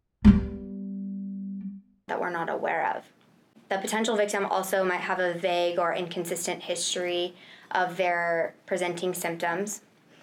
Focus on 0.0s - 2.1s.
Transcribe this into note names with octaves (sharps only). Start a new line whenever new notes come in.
G3 B3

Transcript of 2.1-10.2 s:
that we're not aware of. The potential victim also might have a vague or inconsistent history of their presenting symptoms.